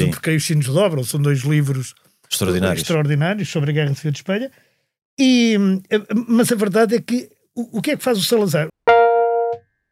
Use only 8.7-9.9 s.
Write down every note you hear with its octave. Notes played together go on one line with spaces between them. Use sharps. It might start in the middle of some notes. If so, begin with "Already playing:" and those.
A#4 F5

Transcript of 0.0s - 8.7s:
o Porque os Sinos Dobram, são dois livros extraordinários. extraordinários sobre a Guerra Civil de Espanha. E, mas a verdade é que o, o que é que faz o Salazar?